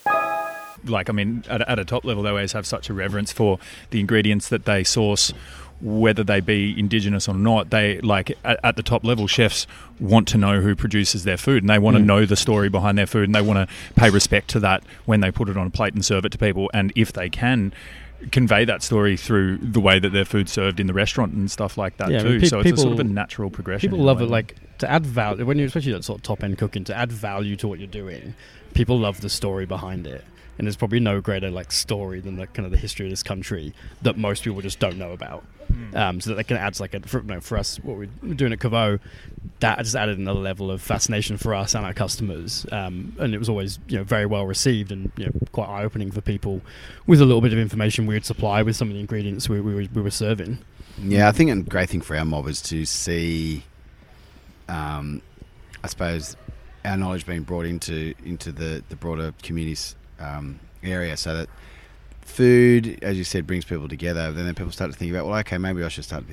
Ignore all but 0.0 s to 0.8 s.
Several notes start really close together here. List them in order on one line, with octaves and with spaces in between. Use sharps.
G#5 D#6 E5